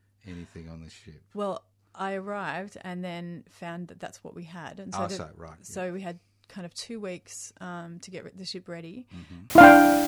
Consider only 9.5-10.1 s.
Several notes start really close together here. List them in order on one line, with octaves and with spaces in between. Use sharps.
E4 F5 D4 G5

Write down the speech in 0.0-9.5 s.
anything on the ship. Well, I arrived and then found that that's what we had, and so, Oh, so, right, So we had kind of two weeks um, to get the ship ready, Mm-hmm.